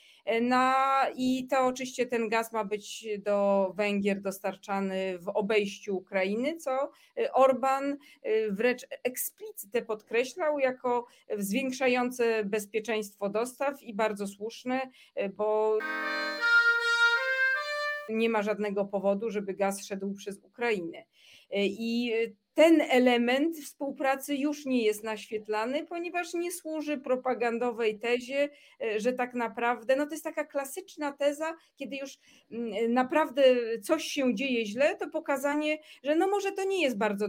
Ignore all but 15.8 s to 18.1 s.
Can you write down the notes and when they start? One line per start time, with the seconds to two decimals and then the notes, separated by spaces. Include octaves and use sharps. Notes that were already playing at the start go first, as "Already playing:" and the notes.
Already playing: A3 C4 D#4
16.00 D5
16.38 A#4
16.78 A#4
17.16 C5
17.54 D5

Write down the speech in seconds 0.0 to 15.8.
Na, I to oczywiście ten gaz ma być do Węgier dostarczany w obejściu Ukrainy, co Orban wręcz eksplicyte podkreślał jako zwiększające bezpieczeństwo dostaw i bardzo słuszne, bo